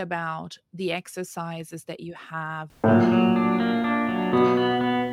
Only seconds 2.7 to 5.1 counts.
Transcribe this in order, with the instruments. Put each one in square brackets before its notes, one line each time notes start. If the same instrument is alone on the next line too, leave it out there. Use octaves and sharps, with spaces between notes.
[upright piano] A2
[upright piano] A#2 [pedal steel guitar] F#3
[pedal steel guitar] F#3
D4
A#3
D4
F#3
[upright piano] B2 [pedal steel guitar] B3
[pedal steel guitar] B3
B3